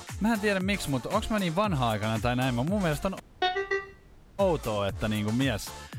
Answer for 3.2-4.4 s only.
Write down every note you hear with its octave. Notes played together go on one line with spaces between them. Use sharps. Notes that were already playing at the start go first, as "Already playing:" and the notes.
F#4
G4
G4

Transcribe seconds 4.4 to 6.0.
outoa, että niinku mies